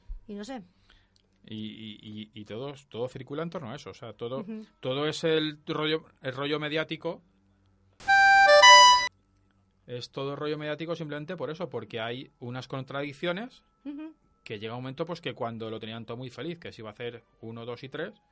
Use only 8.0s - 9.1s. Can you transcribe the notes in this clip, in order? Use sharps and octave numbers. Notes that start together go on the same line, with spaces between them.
G5
D5
B5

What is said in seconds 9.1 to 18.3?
Es todo rollo mediático simplemente por eso, porque hay unas contradicciones que llega un momento pues que cuando lo tenían todo muy feliz, que se iba a hacer uno, dos y tres,